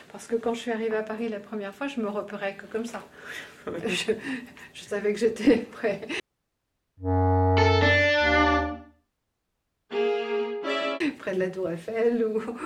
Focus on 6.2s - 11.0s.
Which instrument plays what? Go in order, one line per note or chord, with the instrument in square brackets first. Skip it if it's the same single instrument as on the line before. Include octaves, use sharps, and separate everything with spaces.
[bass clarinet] F#2
[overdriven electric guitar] A4
D4
[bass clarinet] D#2
[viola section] A#3 G#4
C#4 E4 G#4 D5 E5